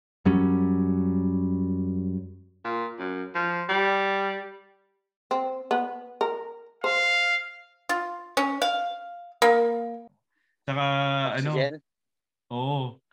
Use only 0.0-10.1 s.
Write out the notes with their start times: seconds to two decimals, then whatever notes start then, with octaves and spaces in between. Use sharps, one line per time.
0.25 F#2 F#3 G3 C#4
2.64 A#2
2.99 F#2
3.35 F3
3.69 G3
5.31 C4
5.71 B3
6.21 A#4
6.84 C5 F5
7.89 F4
8.37 C#4
8.62 F5
9.42 A#3